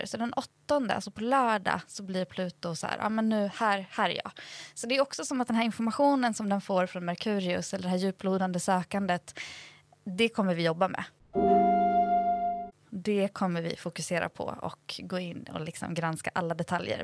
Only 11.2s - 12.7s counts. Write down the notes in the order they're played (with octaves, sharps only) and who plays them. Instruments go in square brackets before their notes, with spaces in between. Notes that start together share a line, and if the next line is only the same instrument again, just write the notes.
[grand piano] G3 B3 E4 G#4 [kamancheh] F5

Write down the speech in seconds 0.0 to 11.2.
Så den åttonde, alltså på lördag, så blir Pluto så här, ja men nu, här, här är jag. Så det är också som att den här informationen som den får från Merkurius, eller det här djuplodande sökandet, det kommer vi jobba med.